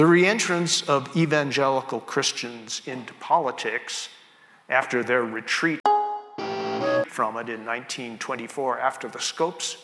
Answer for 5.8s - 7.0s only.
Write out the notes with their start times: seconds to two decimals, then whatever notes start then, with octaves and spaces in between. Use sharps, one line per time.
5.86 G#4
6.39 A2 G4
6.80 B2 D#4 C#5